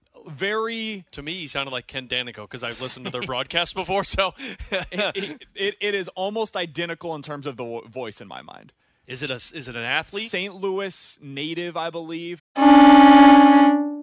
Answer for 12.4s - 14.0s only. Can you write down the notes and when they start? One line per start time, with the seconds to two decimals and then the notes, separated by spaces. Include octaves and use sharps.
12.59 C#4 D4